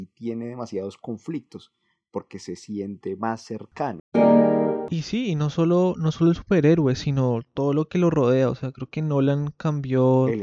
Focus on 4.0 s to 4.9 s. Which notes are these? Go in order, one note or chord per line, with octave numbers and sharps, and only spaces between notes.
D#3 G3 A#3 D#4 G#4 A#4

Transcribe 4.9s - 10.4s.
Y sí, y no solo, no solo el superhéroe, sino todo lo que lo rodea. O sea, creo que Nolan cambió